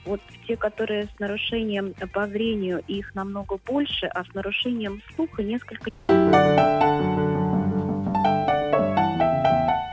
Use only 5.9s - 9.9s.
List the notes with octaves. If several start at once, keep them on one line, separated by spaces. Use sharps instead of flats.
F#2 E4 G4
D3
D5 F#5
D3
E5 G5
D3
D3 F#5 A5
F#2
D3
F#2
G2
D3
G2
G2
A5
D3 E5 G5
D3
D5 F#5
D3
C#5 E5
G2
E3 F#5 A5
E2
E5 G5
C#3
E5 G5
E2
F#5 A5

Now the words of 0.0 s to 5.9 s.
Вот те, которые с нарушением по зрению, их намного больше, а с нарушением слуха несколько